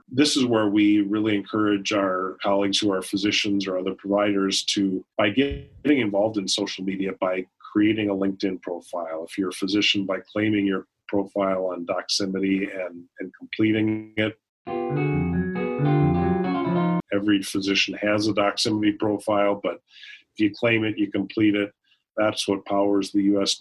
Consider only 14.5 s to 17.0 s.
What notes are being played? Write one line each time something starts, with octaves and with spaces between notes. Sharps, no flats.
B3 F4 G4
D3
F#4 G#4
F2
F#3
B3 F#4 G#4
D3
F4 G4
F2
F4 G4
F#3
C#4 F#4
F4
F3 E4
D#4 F4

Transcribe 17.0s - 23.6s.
Every physician has a Doximity profile, but if you claim it, you complete it that's what powers the U.S.